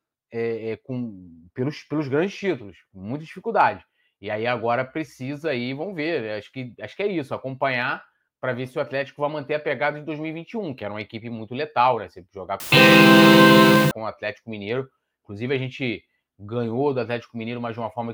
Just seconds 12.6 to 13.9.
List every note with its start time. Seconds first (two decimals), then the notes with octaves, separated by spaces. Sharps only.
12.73 D2 C3 E3 G#3 C5